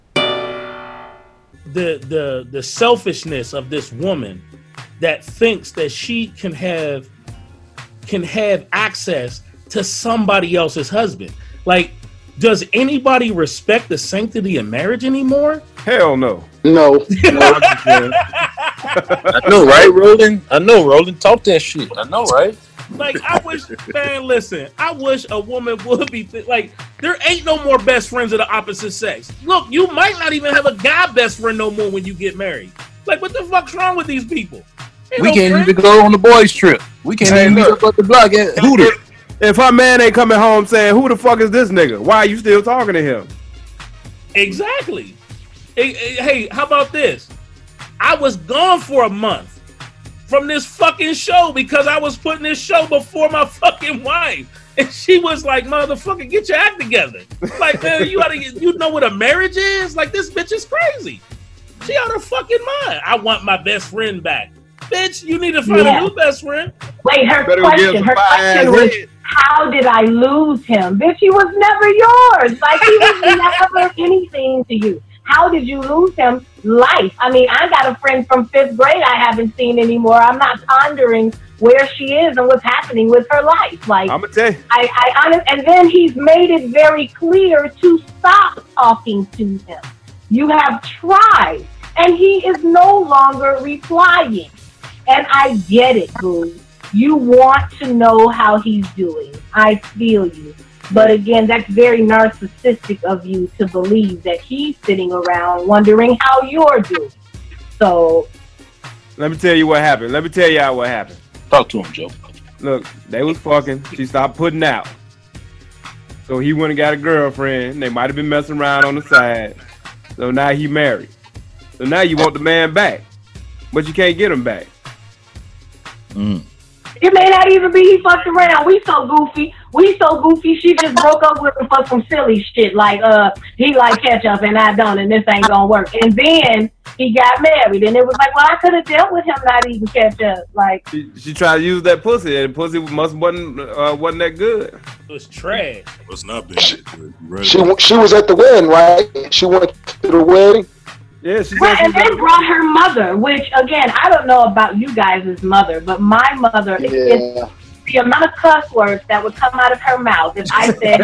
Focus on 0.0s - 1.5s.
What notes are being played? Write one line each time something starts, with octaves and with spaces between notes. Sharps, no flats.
A1 B2 D5 D#5